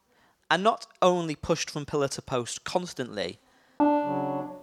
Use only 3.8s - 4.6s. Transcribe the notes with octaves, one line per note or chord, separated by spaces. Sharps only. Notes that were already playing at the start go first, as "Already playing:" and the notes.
Already playing: D4
C#3 F#3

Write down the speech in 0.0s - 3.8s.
are not only pushed from pillar to post constantly